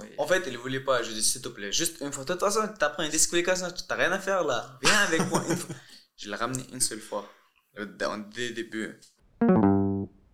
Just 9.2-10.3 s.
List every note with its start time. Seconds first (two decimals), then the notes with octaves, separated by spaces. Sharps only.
9.41 A#3
9.49 F#3
9.56 A2
9.63 G2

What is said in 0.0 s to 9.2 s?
Et- En fait, il voulait pas. Je dis, s'il te plaît, juste une fois. De toute façon, tu t'apprends une disqualification, tu t'as rien à faire là. Viens avec moi une fois. Je l'ai ramené une seule fois. Dès le début.